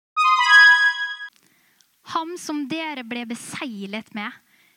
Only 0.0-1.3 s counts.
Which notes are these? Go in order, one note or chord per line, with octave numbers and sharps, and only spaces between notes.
D#6
C6
D#6
B5
G#6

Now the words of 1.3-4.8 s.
Ham som dere ble beseglet med